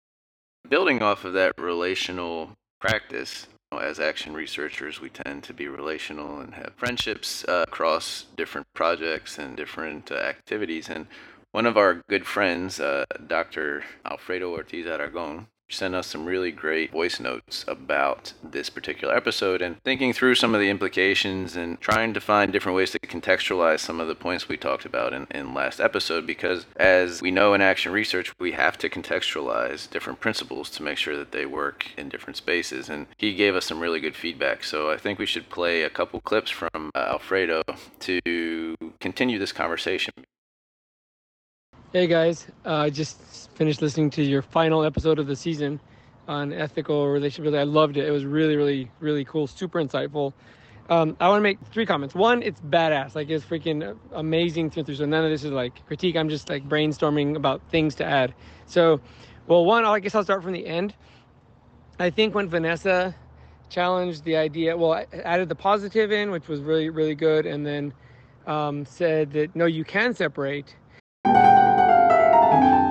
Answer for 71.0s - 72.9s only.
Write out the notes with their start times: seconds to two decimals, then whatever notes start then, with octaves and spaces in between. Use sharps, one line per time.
71.25 C#2 B2 G5
71.35 F#5
71.44 G5
71.57 F#5
71.67 G5
71.78 F#5
71.89 F5
72.10 E5
72.20 F5
72.33 A#5
72.42 A5
72.51 F2 D3 G#5
72.62 G5
72.72 A5